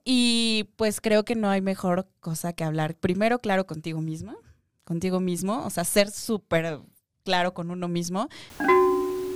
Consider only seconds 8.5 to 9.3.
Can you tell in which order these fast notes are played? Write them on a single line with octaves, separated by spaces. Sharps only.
D4 C#4 F#4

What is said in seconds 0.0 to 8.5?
Y pues creo que no hay mejor cosa que hablar. Primero, claro, contigo misma, contigo mismo, o sea, ser súper claro con uno mismo